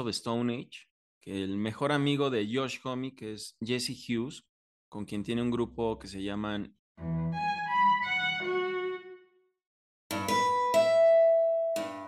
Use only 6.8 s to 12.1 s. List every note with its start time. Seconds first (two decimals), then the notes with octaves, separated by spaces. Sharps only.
6.97 E2
7.36 G#5
7.69 B5
8.04 F#5
8.44 F#4
10.11 G2
10.28 B4
10.74 E5
11.76 G2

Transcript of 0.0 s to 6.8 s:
of Stone Age, que el mejor amigo de Josh Homme, que es Jesse Hughes, con quien tiene un grupo que se llaman